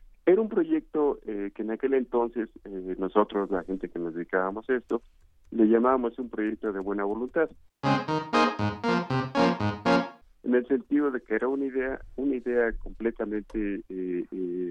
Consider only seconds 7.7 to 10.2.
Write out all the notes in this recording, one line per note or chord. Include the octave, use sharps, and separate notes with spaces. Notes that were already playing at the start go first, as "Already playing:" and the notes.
C#3 G#3 C4
D#3
A#3 D#4 G#4 C5
G#2
F3 A#3
C3
F3 A#3 C#4
G#2
F3 A#3 C#4